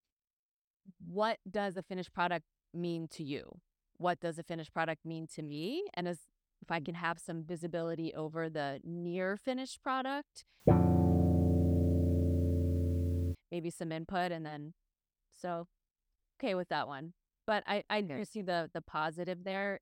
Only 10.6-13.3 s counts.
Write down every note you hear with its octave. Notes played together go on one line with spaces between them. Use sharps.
F2 A2 D3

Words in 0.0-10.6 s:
what does a finished product mean to you? What does a finished product mean to me? And as if I can have some visibility over the near finished product,